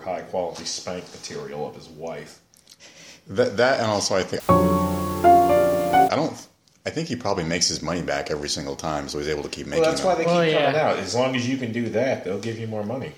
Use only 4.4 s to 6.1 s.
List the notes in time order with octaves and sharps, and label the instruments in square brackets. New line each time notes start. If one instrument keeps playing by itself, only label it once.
[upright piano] F2 D3 F#3 C#5 C#6
F4 F5
D5
F#5